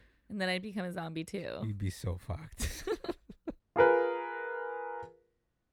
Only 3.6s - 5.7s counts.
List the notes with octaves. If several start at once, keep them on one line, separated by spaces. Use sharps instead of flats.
F4 G#4 A#4 B4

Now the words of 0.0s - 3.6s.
And then I'd become a zombie too. You'd be so fucked.